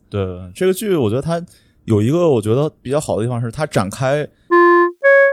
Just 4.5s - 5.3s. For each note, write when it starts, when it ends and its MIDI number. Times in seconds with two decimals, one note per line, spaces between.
4.52 4.85 65
5.04 5.29 73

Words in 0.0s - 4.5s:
对这个剧，我觉得它有一个我觉得比较好的地方是，它展开